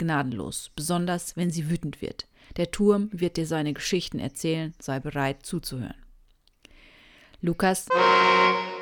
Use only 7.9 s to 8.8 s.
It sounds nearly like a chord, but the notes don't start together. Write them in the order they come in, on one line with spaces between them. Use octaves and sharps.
C5 F#3 A#4